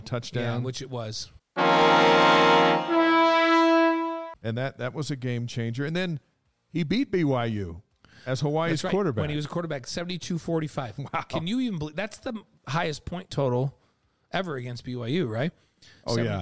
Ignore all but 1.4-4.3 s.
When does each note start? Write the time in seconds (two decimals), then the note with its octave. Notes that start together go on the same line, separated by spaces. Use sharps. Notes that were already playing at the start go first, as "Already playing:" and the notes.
1.59 D#3 F3 A#3 C4 C#4
2.90 E4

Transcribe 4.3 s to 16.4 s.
and that that was a game changer. And then he beat BYU as Hawaii's right. quarterback. When he was a quarterback, 72-45. Wow. Can you even believe that's the highest point total ever against BYU, right? Oh, yeah.